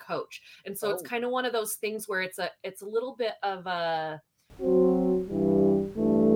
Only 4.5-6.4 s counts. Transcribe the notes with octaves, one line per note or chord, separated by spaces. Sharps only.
F#3 C4 F#4 C5
G2 E3 G3
G2 E3 A3